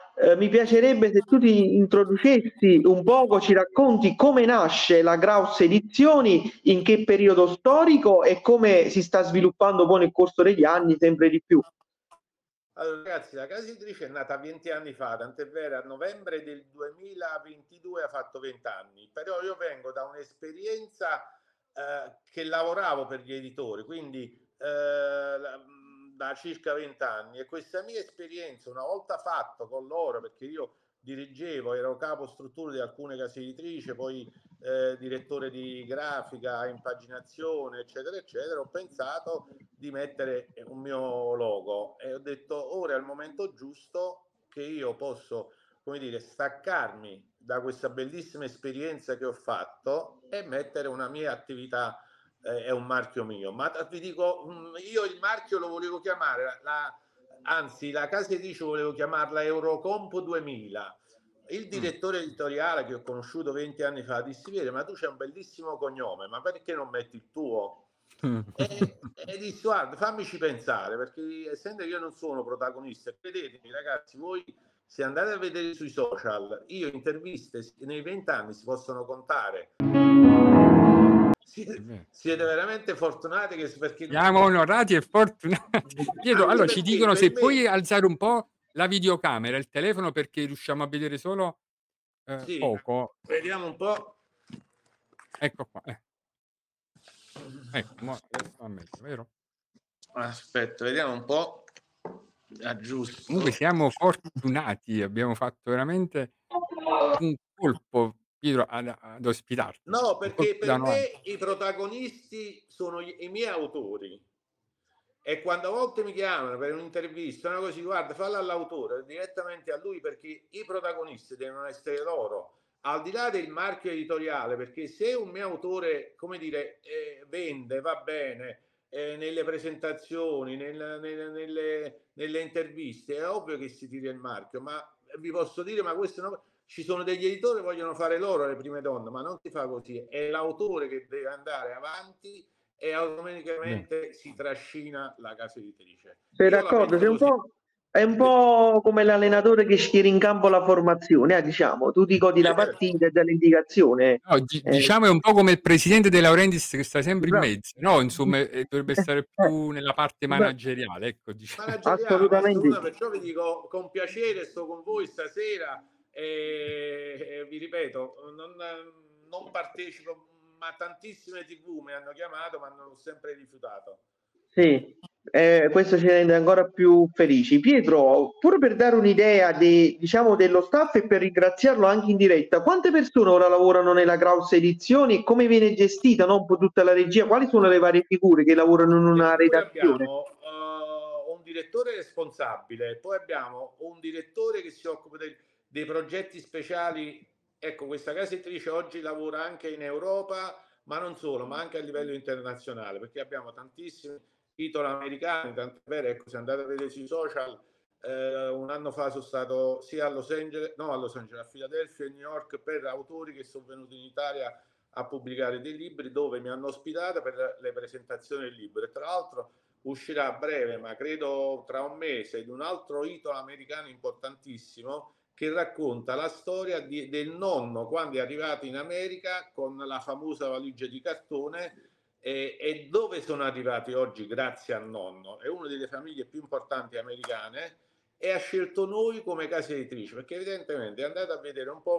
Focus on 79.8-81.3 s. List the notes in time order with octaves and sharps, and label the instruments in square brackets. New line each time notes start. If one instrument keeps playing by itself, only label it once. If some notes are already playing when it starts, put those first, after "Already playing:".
Already playing: [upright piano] A2 C#3
[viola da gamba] C#4
[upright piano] G#2 B2 [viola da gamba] B3
[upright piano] G#2
[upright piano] F#2 A2 [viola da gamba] E3
[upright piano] F#2 A2
[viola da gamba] A3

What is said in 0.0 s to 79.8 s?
eh, mi piacerebbe se tu ti introducessi un poco, ci racconti come nasce la Graus Edizioni, in che periodo storico e come si sta sviluppando poi nel corso degli anni sempre di più. Allora, ragazzi, la casa editrice è nata 20 anni fa, tant'è vero, a novembre del 2022 ha fatto 20 anni, però io vengo da un'esperienza eh, che lavoravo per gli editori, quindi eh, la- da circa 20 anni e questa mia esperienza, una volta fatto con loro, perché io dirigevo, ero capo struttura di alcune case editrici, poi eh, direttore di grafica, impaginazione, eccetera, eccetera, ho pensato di mettere un mio logo e ho detto ora è il momento giusto che io posso, come dire, staccarmi da questa bellissima esperienza che ho fatto e mettere una mia attività eh, è un marchio mio. Ma vi dico, mm, io il marchio lo volevo chiamare, la- anzi la casa editrice volevo chiamarla Eurocomp 2000. Il direttore editoriale che ho conosciuto 20 anni fa disse: Viene, ma tu c'hai un bellissimo cognome, ma perché non metti il tuo? E, e dissi, guarda, fammici pensare, perché essendo che io non sono protagonista, credetemi ragazzi, voi se andate a vedere sui social, io interviste nei 20 anni si possono contare.